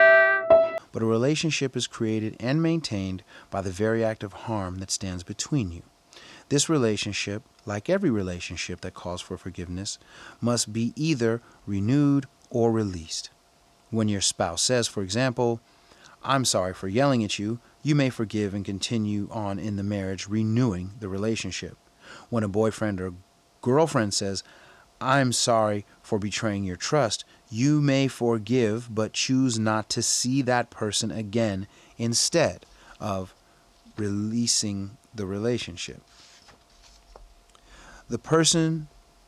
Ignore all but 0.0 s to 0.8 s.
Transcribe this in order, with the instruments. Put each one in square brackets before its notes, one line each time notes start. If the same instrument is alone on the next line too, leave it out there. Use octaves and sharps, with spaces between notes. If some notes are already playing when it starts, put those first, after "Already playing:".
Already playing: [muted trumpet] G4 [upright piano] E5
[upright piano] E5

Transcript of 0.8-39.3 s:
But a relationship is created and maintained by the very act of harm that stands between you. This relationship, like every relationship that calls for forgiveness, must be either renewed or released. When your spouse says, for example, I'm sorry for yelling at you, you may forgive and continue on in the marriage, renewing the relationship when a boyfriend or girlfriend says, I'm sorry for betraying your trust, you may forgive but choose not to see that person again instead of releasing the relationship. The person,